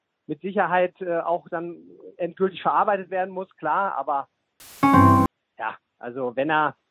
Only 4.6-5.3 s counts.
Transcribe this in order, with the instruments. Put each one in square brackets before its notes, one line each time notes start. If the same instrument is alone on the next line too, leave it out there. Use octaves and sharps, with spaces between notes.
[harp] C#4
[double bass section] G2 E3 [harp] C4